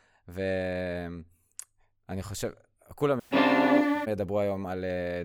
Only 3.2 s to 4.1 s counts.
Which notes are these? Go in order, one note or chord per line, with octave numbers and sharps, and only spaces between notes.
C#3 C4 D4 F4